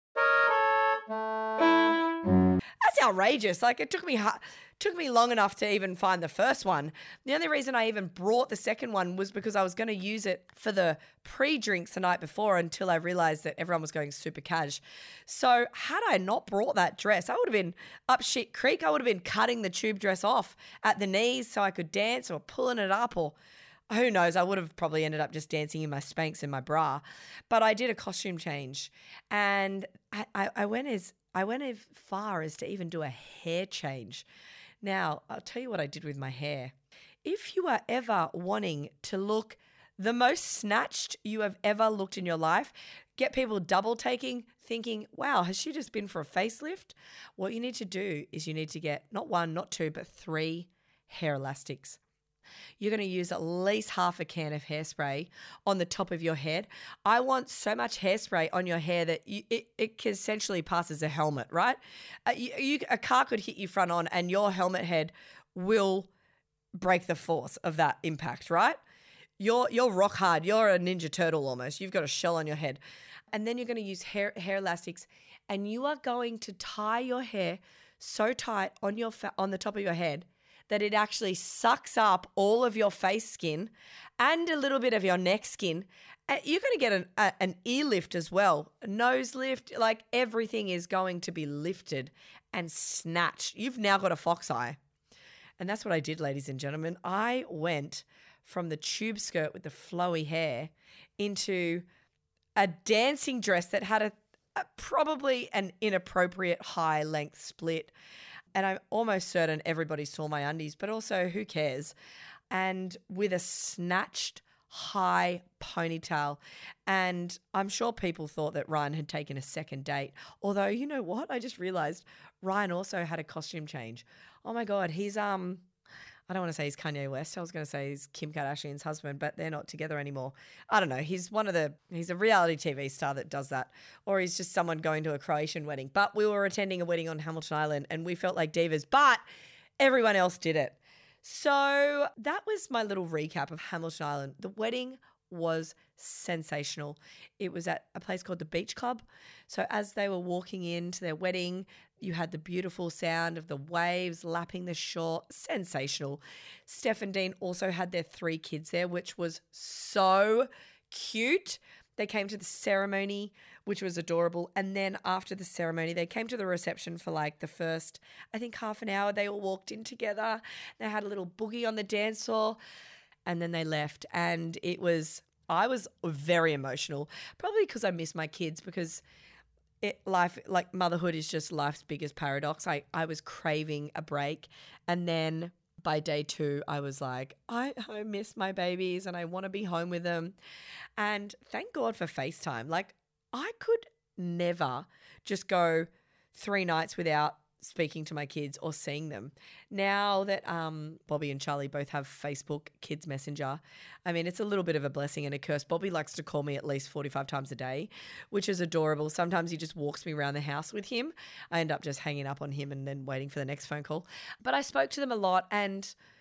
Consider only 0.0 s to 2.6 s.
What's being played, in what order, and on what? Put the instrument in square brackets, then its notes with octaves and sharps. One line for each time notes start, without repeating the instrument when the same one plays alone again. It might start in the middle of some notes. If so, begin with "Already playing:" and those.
[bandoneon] A#4 C#5 D#5
A4 C#5
A3
[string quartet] E4
[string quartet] F#2 [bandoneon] F#3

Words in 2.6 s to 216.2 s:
that's outrageous. Like it took me took me long enough to even find the first one. The only reason I even brought the second one was because I was going to use it for the pre-drinks the night before until I realized that everyone was going super cash. So had I not brought that dress, I would have been up shit creek. I would have been cutting the tube dress off at the knees so I could dance or pulling it up or who knows? I would have probably ended up just dancing in my Spanx and my bra. But I did a costume change and I, I, I went as I went as far as to even do a hair change. Now, I'll tell you what I did with my hair. If you are ever wanting to look the most snatched you have ever looked in your life, get people double taking, thinking, wow, has she just been for a facelift? What you need to do is you need to get not one, not two, but three hair elastics. You're going to use at least half a can of hairspray on the top of your head. I want so much hairspray on your hair that you, it, it can essentially passes a helmet, right? Uh, you, you, a car could hit you front on and your helmet head will break the force of that impact, right? You're, you're rock hard. You're a Ninja Turtle almost. You've got a shell on your head. And then you're going to use hair, hair elastics and you are going to tie your hair so tight on your fa- on the top of your head that it actually sucks up all of your face skin and a little bit of your neck skin. Uh, you're going to get an, a, an ear lift as well, a nose lift. Like everything is going to be lifted and snatched. You've now got a fox eye. And that's what I did, ladies and gentlemen. I went from the tube skirt with the flowy hair into a dancing dress that had a, a probably an inappropriate high length split. And I'm almost certain everybody saw my undies, but also who cares? And with a snatched high ponytail. And I'm sure people thought that Rhian had taken a second date. Although, you know what? I just realized Rhian also had a costume change. Oh my God, he's, um, I don't want to say he's Kanye West. I was going to say he's Kim Kardashian's husband, but they're not together anymore. I don't know. He's one of the, he's a reality TV star that does that. Or he's just someone going to a Croatian wedding. But we were attending a wedding on Hamilton Island and we felt like divas, but everyone else did it. So that was my little recap of Hamilton Island. The wedding was sensational. It was at a place called the Beach Club. So as they were walking into their wedding, you had the beautiful sound of the waves lapping the shore. Sensational. Steph and Dean also had their three kids there, which was so cute. They came to the ceremony, which was adorable. And then after the ceremony, they came to the reception for like the first, I think, half an hour. They all walked in together. They had a little boogie on the dance floor. And then they left. And it was, I was very emotional, probably because I miss my kids because it life like motherhood is just life's biggest paradox. I, I was craving a break. And then by day two, I was like, I, I miss my babies and I want to be home with them. And thank God for FaceTime. Like, I could never just go three nights without speaking to my kids or seeing them. Now that um, Bobby and Charlie both have Facebook Kids Messenger, I mean, it's a little bit of a blessing and a curse. Bobby likes to call me at least 45 times a day, which is adorable. Sometimes he just walks me around the house with him. I end up just hanging up on him and then waiting for the next phone call. But I spoke to them a lot and